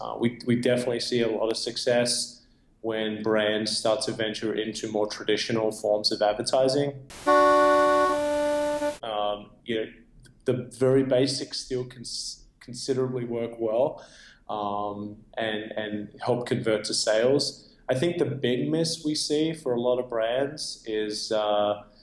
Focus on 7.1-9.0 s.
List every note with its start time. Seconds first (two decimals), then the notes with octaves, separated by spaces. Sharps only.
7.27 D4 F#4
8.08 D4
8.81 D4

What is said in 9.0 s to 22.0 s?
Um, you know, the very basics still cons- considerably work well um, and and help convert to sales. I think the big miss we see for a lot of brands is uh,